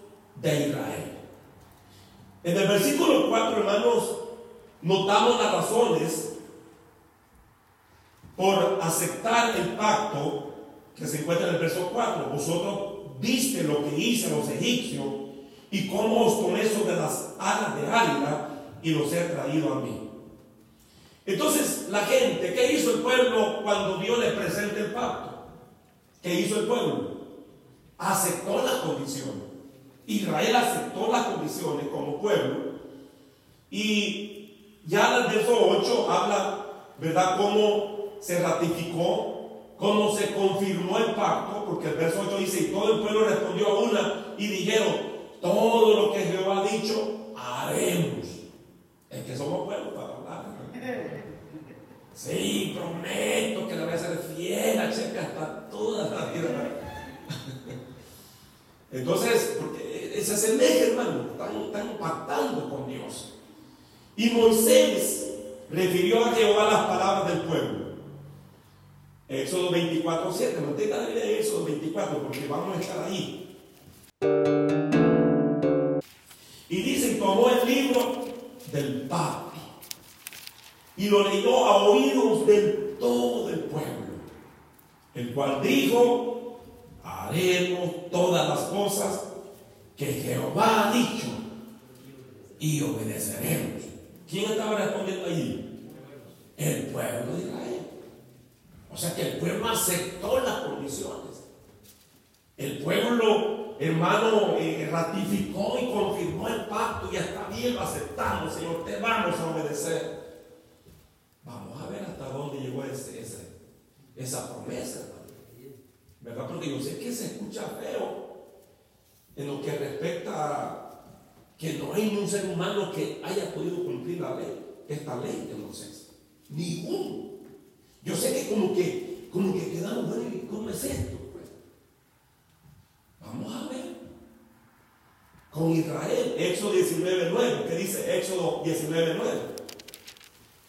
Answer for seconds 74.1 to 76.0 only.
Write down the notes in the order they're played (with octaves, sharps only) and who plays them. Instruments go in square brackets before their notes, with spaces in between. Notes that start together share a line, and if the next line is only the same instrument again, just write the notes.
[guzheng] D3 [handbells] G4 A#4 D5
[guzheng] D3
D#3
[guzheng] D3 E3 [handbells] A#3 C#4 F4 A4
[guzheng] D3 [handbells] C#4 F#4 A4 C5